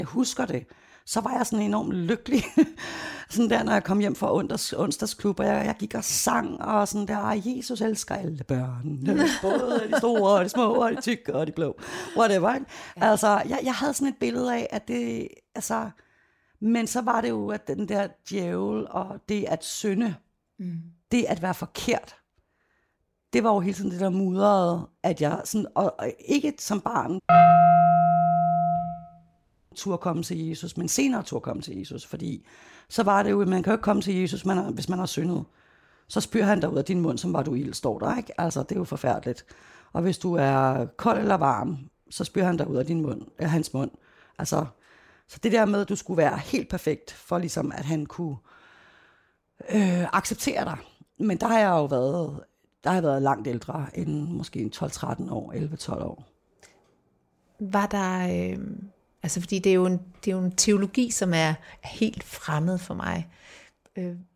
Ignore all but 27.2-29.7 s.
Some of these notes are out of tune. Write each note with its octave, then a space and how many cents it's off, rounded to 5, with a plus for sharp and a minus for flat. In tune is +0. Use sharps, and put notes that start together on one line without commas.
E3 +10 F5 +0 E6 -45